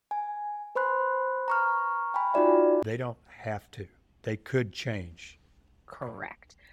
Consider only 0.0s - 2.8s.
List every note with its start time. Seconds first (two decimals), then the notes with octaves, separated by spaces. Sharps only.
0.11 G#5
0.75 B4 C5 B5 C6 F#6
1.48 A#5 C#6 F6
2.14 G5 G#5 B5
2.34 D#4 F4 F#4 D5 E5